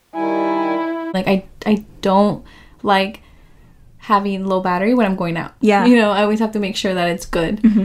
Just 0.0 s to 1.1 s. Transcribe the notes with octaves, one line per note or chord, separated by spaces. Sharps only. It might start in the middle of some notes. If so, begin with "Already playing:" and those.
D#3 G3 E4 G#5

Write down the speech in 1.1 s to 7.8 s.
Like I, I don't like having low battery when I'm going out. Yeah. you know, I always have to make sure that it's good.